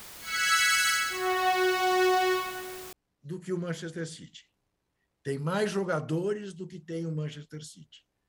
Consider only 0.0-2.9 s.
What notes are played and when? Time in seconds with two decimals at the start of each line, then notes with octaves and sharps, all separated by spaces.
0.20 E6 F#6 G#6 B6 C#7
1.10 F#4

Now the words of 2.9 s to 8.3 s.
do que o Manchester City. Tem mais jogadores do que tem o Manchester City.